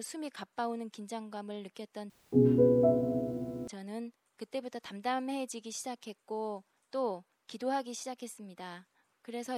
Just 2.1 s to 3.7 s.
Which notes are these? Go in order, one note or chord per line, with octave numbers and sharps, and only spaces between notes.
C#2 B2 B3 G#4
B4
E5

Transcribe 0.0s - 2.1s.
숨이 가빠오는 긴장감을 느꼈던